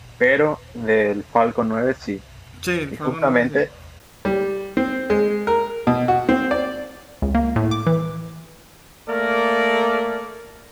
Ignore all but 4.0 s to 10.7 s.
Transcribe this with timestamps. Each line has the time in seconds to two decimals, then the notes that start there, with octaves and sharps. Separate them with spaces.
4.25 G3
4.77 C4
5.10 G#3
5.47 A#4
5.87 B2
6.08 F#4
6.29 C4
6.51 D5
7.22 C#2
7.35 A#3
7.56 A2
7.71 D6
7.87 E3
9.09 A3 A#3 A#4 D5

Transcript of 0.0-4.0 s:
Pero del Falcon 9 sí. Sí, y justamente